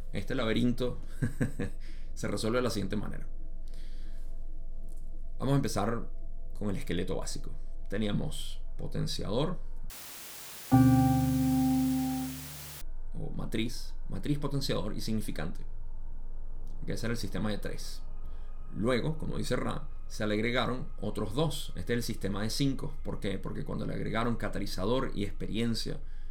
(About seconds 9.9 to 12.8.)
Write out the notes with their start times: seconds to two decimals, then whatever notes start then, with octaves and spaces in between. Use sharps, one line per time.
10.72 D2 B2 C4 C#4 G5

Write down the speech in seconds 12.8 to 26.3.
o matriz, matriz potenciador y significante. Que ese era el sistema de tres. Luego, como dice Ra, se le agregaron otros dos. Este es el sistema de cinco. ¿Por qué? Porque cuando le agregaron catalizador y experiencia